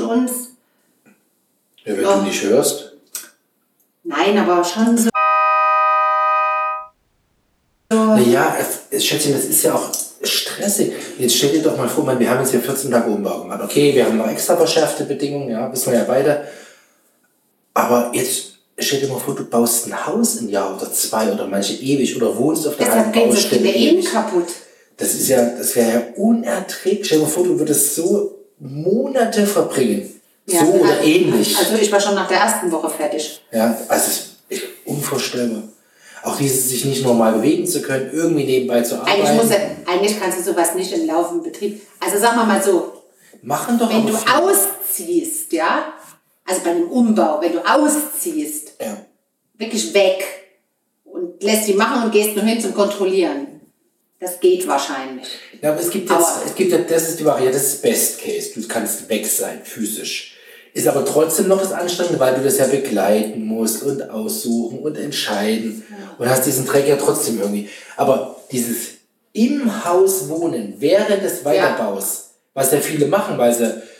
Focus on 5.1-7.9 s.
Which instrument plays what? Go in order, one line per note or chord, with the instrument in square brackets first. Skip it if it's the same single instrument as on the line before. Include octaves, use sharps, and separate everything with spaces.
[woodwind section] D#5 G5 B5 D#6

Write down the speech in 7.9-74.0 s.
Naja, Schätzchen, das ist ja auch stressig. Jetzt stell dir doch mal vor, wir haben jetzt hier 14 Tage Umbau gemacht. Okay, wir haben noch extra verschärfte Bedingungen, ja, wissen wir ja beide. Aber jetzt stell dir mal vor, du baust ein Haus ein Jahr oder zwei oder manche ewig oder wohnst auf der Deshalb gehen so viele Ehen kaputt. Das ist ja, das wäre ja unerträglich. Stell dir mal vor, du würdest so Monate verbringen. Ja, so oder also- ähnlich. Also ich war schon nach der ersten Woche fertig. Ja, also es ist echt unvorstellbar. Auch dieses sich nicht normal bewegen zu können, irgendwie nebenbei zu arbeiten. Eigentlich, muss er, eigentlich kannst du sowas nicht im laufenden Betrieb. Also sagen wir mal so, Machen doch wenn du ausziehst, ja, also bei einem Umbau, wenn du ausziehst, Ja. wirklich weg und lässt die machen und gehst nur hin zum Kontrollieren. Das geht wahrscheinlich. Ja, aber es gibt jetzt, Aber- es gibt ja, das ist die Variante, das ist Best Case. Du kannst weg sein, physisch. Ist aber trotzdem noch das Anstrengende, weil du das ja begleiten musst und aussuchen und entscheiden. Und hast diesen Dreck ja trotzdem irgendwie. Aber dieses im Haus wohnen, während des Weiterbaus, was ja viele machen, weil sie,